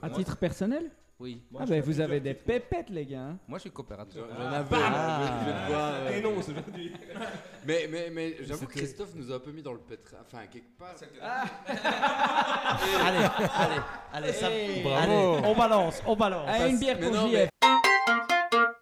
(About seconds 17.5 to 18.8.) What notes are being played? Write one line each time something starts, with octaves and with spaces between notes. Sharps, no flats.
C4 A#5
G4 C6
A#3
F4
A#3